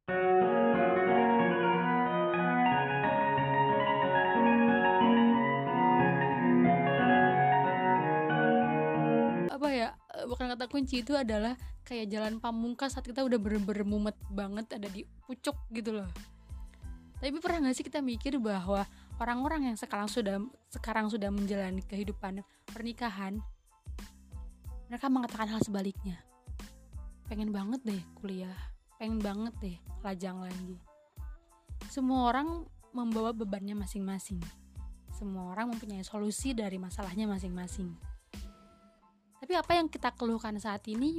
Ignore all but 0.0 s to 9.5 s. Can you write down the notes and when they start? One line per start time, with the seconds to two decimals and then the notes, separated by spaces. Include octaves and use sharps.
0.08 F#3 F#4
0.41 A#3 C#4 G#4
0.74 F#3 F4
0.96 F#4
1.07 A#3 C#4
1.18 A#4
1.39 F3 C#5
1.51 B4
1.63 A#4
1.73 B3 B4
2.06 F3 D#5
2.34 G#5
2.38 B3 F#5
2.66 A#5
2.71 C#3 G#5
2.88 G#5
3.03 G#3 C#4 A#5
3.21 A#5
3.37 C#3 A#5
3.54 A#5
3.69 G#3 C#4
3.80 B5
3.87 A#5
4.02 F#3 A#5
4.15 G#5
4.25 A#5
4.35 A#3 C#4
4.46 G#5
4.68 F#3 G#5
4.85 A#5
5.01 A#3 C#4 B5
5.17 A#5
5.34 C#3 B5
5.66 F3 B3 A#5
5.99 C#3 G#5
6.21 A#5
6.32 F3 B3
6.64 C#3 F5
6.87 C#5
6.98 F#3 B3
7.09 G#5
7.30 C#3 F#5
7.52 A#5
7.64 F#3 B3
7.74 A#5
7.96 D#3 G#5
8.29 A#3 C#4 F#5
8.62 D#3 G#5
8.94 A#3 C#4
9.28 F3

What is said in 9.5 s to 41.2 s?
apa ya eh, bukan kata kunci itu adalah kayak jalan pamungkas saat kita udah bener-bener banget ada di pucuk gitu loh tapi pernah gak sih kita mikir bahwa orang-orang yang sekarang sudah sekarang sudah menjalani kehidupan pernikahan mereka mengatakan hal sebaliknya. Pengen banget deh kuliah pengen banget deh lajang lagi. Semua orang membawa bebannya masing-masing. Semua orang mempunyai solusi dari masalahnya masing-masing. Tapi apa yang kita keluhkan saat ini